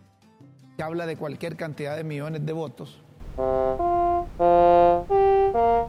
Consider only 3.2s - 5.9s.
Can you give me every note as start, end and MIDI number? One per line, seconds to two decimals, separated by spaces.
3.38 3.72 48
3.79 4.19 65
4.40 4.98 53
5.11 5.49 67
5.54 5.81 58